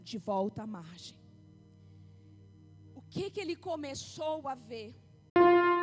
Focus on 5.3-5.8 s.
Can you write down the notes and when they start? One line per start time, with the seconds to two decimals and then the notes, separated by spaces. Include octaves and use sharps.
5.36 F4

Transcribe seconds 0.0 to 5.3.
de volta à margem. O que, que ele começou a ver?